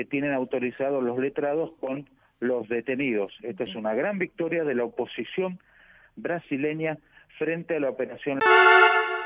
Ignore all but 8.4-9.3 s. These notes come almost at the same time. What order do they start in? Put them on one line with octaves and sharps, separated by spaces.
A4 F#4 F5